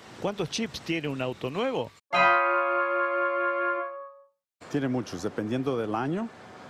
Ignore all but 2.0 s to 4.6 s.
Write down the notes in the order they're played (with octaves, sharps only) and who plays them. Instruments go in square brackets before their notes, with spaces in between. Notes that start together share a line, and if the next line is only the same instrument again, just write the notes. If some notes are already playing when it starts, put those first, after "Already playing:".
[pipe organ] F4 [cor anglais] C#5 [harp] F5 G5 B5 [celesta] A5 D#6 D#7